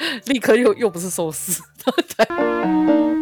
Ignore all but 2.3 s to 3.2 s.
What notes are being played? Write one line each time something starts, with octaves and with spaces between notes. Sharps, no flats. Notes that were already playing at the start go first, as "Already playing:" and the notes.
Already playing: F4
A#3 D4
F#3 D#4
A#3 D4